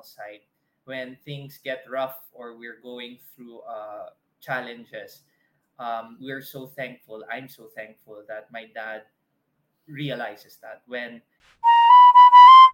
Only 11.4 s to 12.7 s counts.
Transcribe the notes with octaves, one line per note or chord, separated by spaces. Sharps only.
A#5
B5
B5
B5
C6